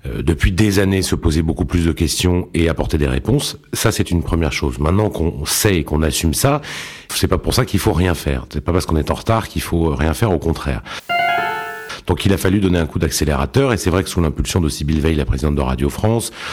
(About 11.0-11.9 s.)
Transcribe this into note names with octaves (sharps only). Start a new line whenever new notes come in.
F5
F#5
G#5
A4